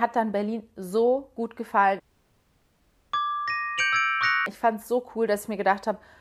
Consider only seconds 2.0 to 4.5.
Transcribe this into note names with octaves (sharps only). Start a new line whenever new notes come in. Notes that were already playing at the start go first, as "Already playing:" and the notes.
D6 G#6
A#6 D#7
G6 C#7 D7 F7 F#7
E6 G#6 D7
C#6 D#6 F#6 A#6 C#7 F7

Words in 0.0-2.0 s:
hat dann Berlin so gut gefallen.